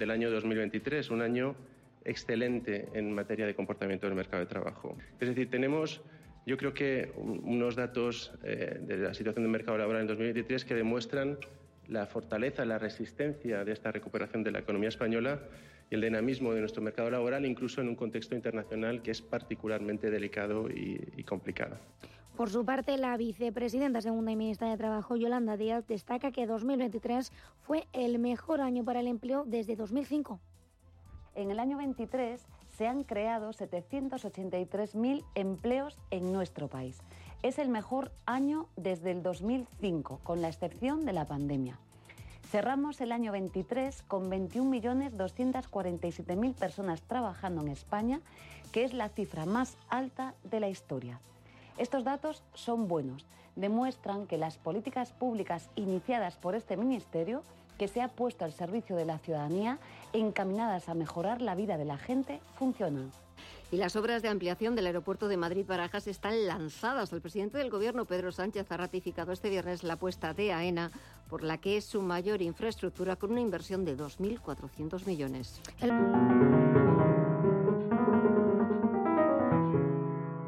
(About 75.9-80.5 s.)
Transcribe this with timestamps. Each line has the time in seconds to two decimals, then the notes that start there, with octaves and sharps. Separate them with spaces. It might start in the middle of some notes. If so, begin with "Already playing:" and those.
Already playing: A#3
75.99 G3
76.14 B2
76.30 B2
76.41 C#3
76.52 D#3
76.75 C#3
76.82 G3
76.87 E3
76.99 D#3
77.09 C#3
77.44 G3
77.67 G#3
77.91 A#3
77.98 B3
78.07 G#3
78.13 A#3
78.25 G#3
78.36 G#3
78.47 G3
78.60 A#3
78.70 G#3
78.83 A#3
78.94 G4
79.05 E4
79.17 D#4
79.28 C#4
79.39 B3
79.51 E3
79.74 C#3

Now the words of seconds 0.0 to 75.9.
del, año 2023, un año excelente en materia de comportamiento del mercado de trabajo. Es decir, tenemos, yo creo que unos datos eh, de la situación del mercado laboral en 2023 que demuestran la fortaleza, la resistencia de esta recuperación de la economía española y el dinamismo de nuestro mercado laboral, incluso en un contexto internacional que es particularmente delicado y, y complicado. Por su parte, la vicepresidenta segunda y ministra de Trabajo, Yolanda Díaz, destaca que 2023 fue el mejor año para el empleo desde 2005. En el año 23 se han creado 783.000 empleos en nuestro país. Es el mejor año desde el 2005, con la excepción de la pandemia. Cerramos el año 23 con 21.247.000 personas trabajando en España, que es la cifra más alta de la historia. Estos datos son buenos, demuestran que las políticas públicas iniciadas por este Ministerio, que se ha puesto al servicio de la ciudadanía, encaminadas a mejorar la vida de la gente, funcionan. Y las obras de ampliación del aeropuerto de Madrid-Barajas están lanzadas. El presidente del Gobierno, Pedro Sánchez, ha ratificado este viernes la apuesta de AENA, por la que es su mayor infraestructura con una inversión de 2.400 millones. El